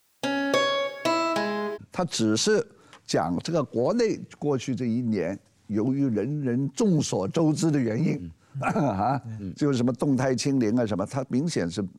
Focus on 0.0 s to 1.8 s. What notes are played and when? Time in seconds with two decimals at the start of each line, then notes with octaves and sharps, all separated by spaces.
0.23 C#4
0.54 C#5
1.05 E4
1.36 G#3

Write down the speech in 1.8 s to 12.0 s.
他只是讲这个国内过去这一年，由于人人众所周知的原因，啊，就是什么动态清零啊什么，他明显是